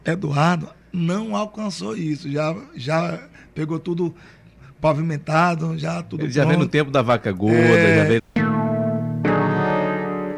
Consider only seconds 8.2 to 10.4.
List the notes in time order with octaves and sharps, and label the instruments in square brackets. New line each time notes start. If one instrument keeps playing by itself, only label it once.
[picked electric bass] A#2 D#3 A#3 [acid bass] A3
[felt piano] D3 G#4 [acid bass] F#3 [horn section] D4 D#4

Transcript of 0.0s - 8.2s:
Eduardo, não alcançou isso. Já, já pegou tudo pavimentado, já tudo Ele já veio no tempo da vaca gorda, é, já veio